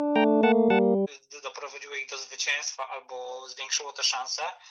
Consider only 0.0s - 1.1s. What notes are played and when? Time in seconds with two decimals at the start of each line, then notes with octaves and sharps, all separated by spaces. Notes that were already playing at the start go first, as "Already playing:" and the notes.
Already playing: D4
0.16 A3 G5 A#5
0.43 A#3 F#5 A5
0.70 G3 F#5 A5